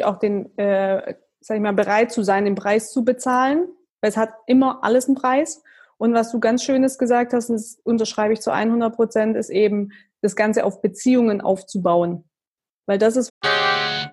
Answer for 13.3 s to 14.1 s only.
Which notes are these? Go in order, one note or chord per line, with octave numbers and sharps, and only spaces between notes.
D2 C4 F4 G4 G#4 C#5 D#5 F#5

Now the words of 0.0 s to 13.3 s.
auch den, äh, sag ich mal, bereit zu sein, den Preis zu bezahlen, weil es hat immer alles einen Preis. Und was du ganz Schönes gesagt hast, das unterschreibe ich zu 100 Prozent, ist eben das Ganze auf Beziehungen aufzubauen. Weil das ist,